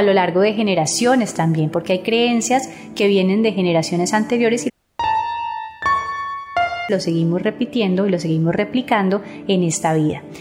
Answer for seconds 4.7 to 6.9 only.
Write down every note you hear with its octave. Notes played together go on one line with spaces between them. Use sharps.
A5 A#5
C#6 A6
F5